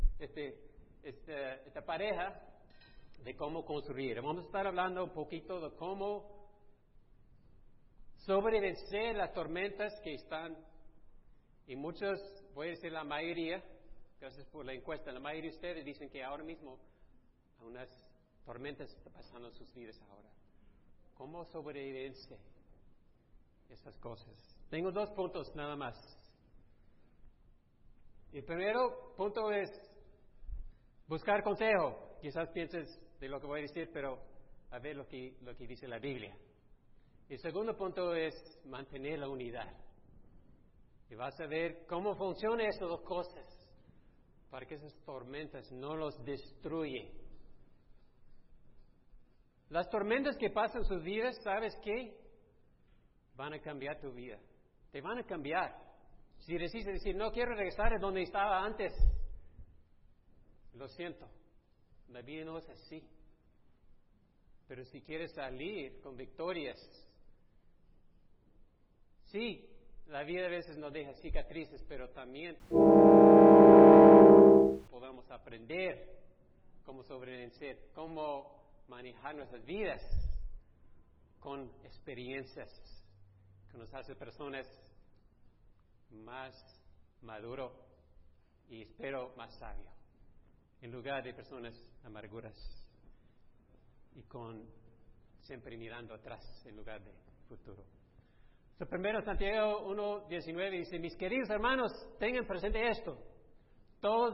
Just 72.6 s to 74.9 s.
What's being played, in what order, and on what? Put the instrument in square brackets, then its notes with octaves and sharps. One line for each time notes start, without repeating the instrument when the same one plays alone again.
[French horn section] D2 G3 G#3 E4 G4 A#4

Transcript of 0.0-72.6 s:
este, este, esta pareja de cómo construir. Vamos a estar hablando un poquito de cómo sobrevencer las tormentas que están, y muchos, voy a decir la mayoría, gracias por la encuesta, la mayoría de ustedes dicen que ahora mismo unas tormentas están pasando en sus vidas ahora. ¿Cómo sobrevivirse estas cosas? Tengo dos puntos nada más. El primero punto es buscar consejo. Quizás pienses de lo que voy a decir, pero a ver lo que, lo que dice la Biblia. El segundo punto es mantener la unidad. Y vas a ver cómo funcionan esas dos cosas para que esas tormentas no los destruyen. Las tormentas que pasan sus vidas, ¿sabes qué? Van a cambiar tu vida. Te van a cambiar. Si decides decir, no quiero regresar a donde estaba antes, lo siento, la vida no es así. Pero si quieres salir con victorias, sí, la vida a veces nos deja cicatrices, pero también